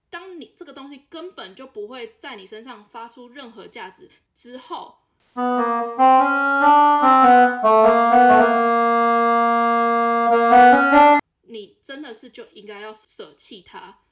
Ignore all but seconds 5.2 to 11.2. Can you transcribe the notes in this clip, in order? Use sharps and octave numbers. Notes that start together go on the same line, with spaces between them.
B3
A#3
C4
C#4
D4
C4
B3
A3
A#3
B3
A3
A#3
A#3
B3
C#4
D4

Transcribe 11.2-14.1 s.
你真的是就应该要舍弃它。